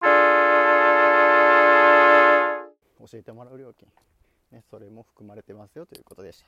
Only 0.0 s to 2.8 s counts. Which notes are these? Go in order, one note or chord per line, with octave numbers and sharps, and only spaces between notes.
D4 F4 G#4 A4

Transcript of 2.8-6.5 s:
教えてもらう料金、ね、それも含まれてますよということでした。